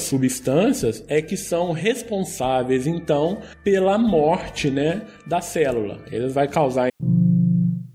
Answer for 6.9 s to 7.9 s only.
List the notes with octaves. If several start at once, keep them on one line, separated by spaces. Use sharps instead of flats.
B2 D3 F3